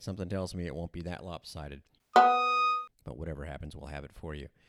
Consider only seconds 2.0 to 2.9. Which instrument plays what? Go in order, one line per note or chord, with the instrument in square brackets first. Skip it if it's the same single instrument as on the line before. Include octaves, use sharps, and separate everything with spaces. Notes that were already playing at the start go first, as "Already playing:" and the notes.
[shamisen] B3 [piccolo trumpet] D#6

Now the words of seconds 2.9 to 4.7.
but whatever happens, we'll have it for you.